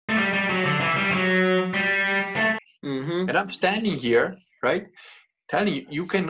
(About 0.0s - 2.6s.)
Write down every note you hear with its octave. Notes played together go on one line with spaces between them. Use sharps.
A3
G3
G3
F#3
D3
E3
G3
F#3
G3
A3